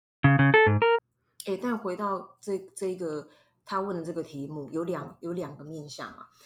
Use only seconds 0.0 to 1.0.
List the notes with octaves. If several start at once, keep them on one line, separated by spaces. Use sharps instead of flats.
C#3
C#3
A4
G#2
A#4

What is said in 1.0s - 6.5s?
哎，但回到这这个他问的这个题目，有两有两个面向啊，